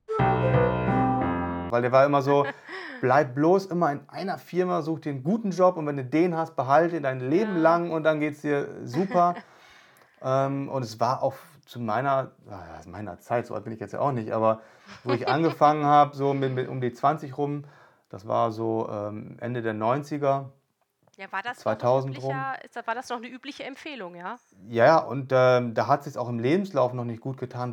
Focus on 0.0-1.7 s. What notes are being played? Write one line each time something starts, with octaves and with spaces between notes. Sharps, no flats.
A4
B1 G4
C5
B1 B4
G3 C4
F2